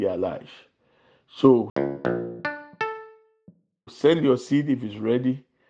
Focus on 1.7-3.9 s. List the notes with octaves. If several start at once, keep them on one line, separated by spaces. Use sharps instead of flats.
C#2
A#1
D4
A4